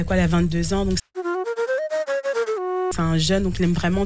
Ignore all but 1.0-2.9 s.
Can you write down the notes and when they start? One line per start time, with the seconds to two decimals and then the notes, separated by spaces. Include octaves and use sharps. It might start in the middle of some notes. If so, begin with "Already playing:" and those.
1.16 F#4
1.23 F4
1.35 F#4
1.45 A#4
1.56 A#4
1.68 C5
1.78 D#5
1.90 D#5
2.07 C#5
2.24 C#5
2.35 A#4
2.47 A4
2.58 F#4